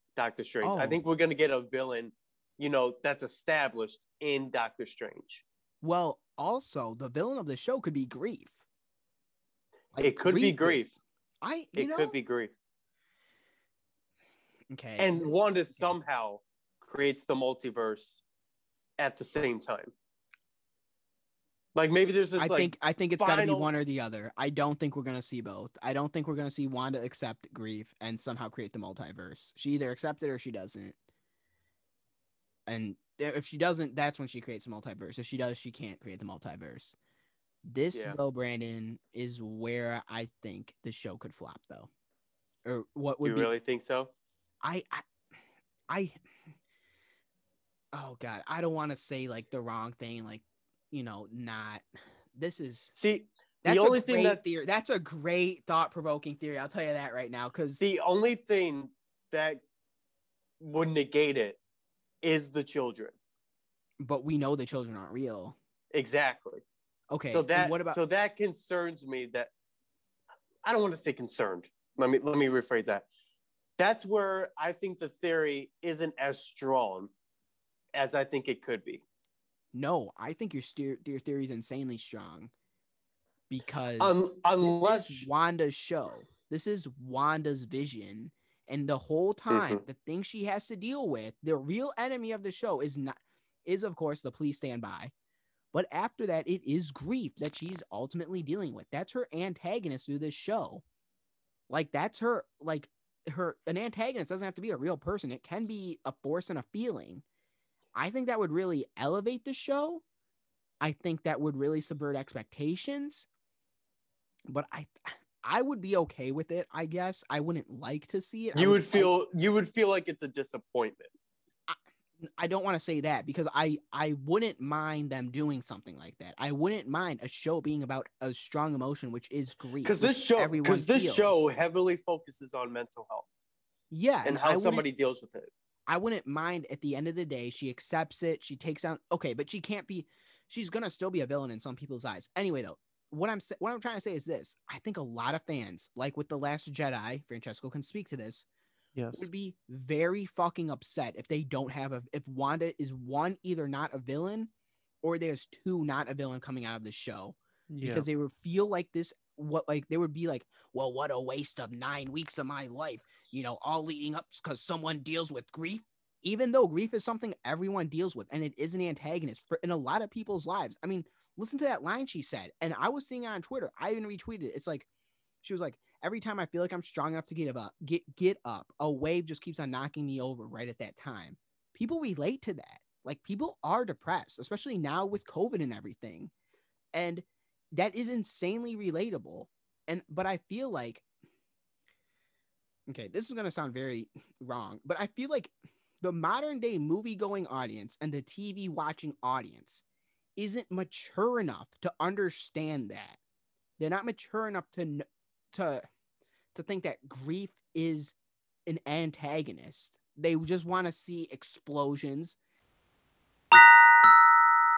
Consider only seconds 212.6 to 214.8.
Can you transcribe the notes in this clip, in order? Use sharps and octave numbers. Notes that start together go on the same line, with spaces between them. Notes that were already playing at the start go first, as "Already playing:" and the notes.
A#5 D#6 F#6 A#6 B6
E6